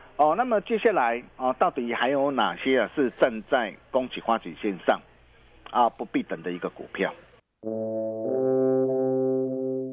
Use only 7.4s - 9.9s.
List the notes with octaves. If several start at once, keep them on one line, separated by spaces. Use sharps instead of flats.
A2
C3
C3
C3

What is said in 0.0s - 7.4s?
哦，那么接下来啊，到底还有哪些啊是站在恭喜花旗线上啊不必等的一个股票？